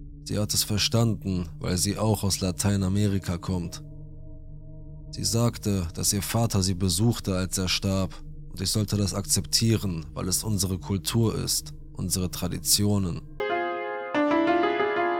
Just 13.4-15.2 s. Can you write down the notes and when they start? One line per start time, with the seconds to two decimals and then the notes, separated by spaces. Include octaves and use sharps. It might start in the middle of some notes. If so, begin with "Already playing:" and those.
Already playing: G#4 C5
13.50 F4
14.14 D4
14.31 E4
14.47 F4
14.63 G#4
14.79 G#4
14.96 F4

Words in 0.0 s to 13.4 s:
Sie hat es verstanden, weil sie auch aus Lateinamerika kommt. Sie sagte, dass ihr Vater sie besuchte, als er starb, und ich sollte das akzeptieren, weil es unsere Kultur ist unsere Traditionen,